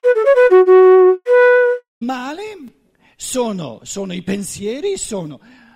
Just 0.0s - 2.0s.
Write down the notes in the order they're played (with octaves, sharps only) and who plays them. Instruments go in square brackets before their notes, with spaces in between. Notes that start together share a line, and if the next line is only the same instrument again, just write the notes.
[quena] B4
A4
C#5
B4
F#4
F#4
B4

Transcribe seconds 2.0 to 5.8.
male sono, sono i pensieri, sono,